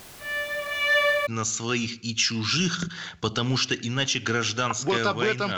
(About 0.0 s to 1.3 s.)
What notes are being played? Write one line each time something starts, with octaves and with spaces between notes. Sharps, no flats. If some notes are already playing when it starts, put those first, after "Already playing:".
D5
D5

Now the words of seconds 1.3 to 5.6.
на своих и чужих, потому что иначе гражданская война Вот об этом